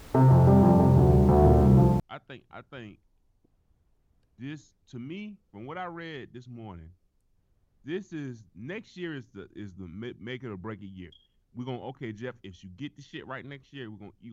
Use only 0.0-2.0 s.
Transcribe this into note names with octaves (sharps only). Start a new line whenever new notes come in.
C3
F2
G3
F2
C3
D2
G3
D2
A#2
C2
F3